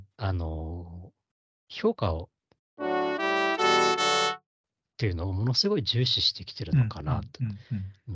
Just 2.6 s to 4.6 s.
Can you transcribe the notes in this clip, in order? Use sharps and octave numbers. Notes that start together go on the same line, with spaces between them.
A2 F#3 D4 F#4
A2 G3 E4 G4
E2 B2 G3 F#4 A4
G2 D3 F#3 F#4 A4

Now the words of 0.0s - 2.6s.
あの評価を